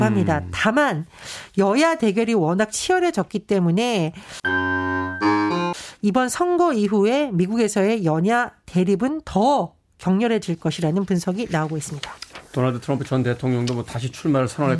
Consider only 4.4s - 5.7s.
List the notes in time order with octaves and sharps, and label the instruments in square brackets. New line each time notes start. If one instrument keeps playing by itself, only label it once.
[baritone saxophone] F#2 [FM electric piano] G6
[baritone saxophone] G#2
F3